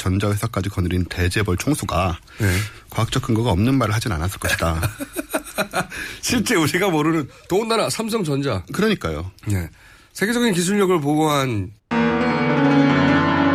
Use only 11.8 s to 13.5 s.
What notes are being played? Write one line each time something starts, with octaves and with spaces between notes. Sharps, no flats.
E2 A#3
E2
B3
D3
D3 D4
C#4
B3
D3 C#4
F#2
E3 D4
G2
C#4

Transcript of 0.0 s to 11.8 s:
전자 회사까지 거느린 대재벌 총수가 네. 과학적 근거가 없는 말을 하진 않았을 것이다. 실제 우리가 모르는 더군다나 삼성전자. 그러니까요. 예. 세계적인 기술력을 보고한